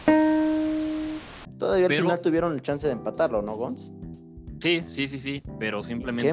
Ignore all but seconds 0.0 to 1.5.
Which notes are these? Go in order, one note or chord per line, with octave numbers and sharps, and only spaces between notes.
D#4